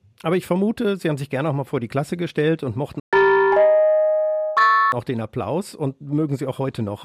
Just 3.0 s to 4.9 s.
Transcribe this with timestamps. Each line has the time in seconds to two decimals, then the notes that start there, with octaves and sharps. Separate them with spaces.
3.13 G4 A#5 B5 F6 A6
3.52 D#5 G#5
4.57 C#6 E6 A6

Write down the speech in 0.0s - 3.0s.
Aber ich vermute, Sie haben sich gerne auch mal vor die Klasse gestellt und mochten